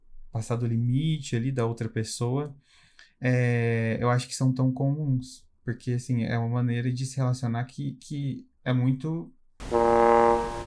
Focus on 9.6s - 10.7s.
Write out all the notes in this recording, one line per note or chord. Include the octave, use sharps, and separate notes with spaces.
A#2